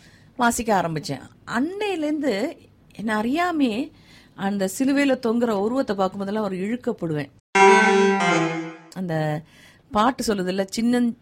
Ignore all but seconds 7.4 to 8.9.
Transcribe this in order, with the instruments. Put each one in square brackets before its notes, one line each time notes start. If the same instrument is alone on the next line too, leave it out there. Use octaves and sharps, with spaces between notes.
[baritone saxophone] G3
A3
G3
F3
E3